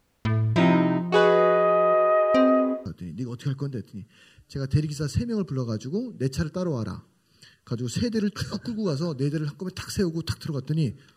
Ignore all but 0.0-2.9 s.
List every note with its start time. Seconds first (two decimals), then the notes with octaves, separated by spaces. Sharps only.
0.25 A2
0.56 C3 F3 D#4 E4
1.12 F#4 G#4 B4 D#5
2.34 C4